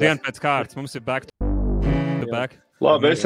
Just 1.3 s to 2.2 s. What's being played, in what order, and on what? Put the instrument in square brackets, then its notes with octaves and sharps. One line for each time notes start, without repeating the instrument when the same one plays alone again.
[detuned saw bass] G1
[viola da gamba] C#3 E3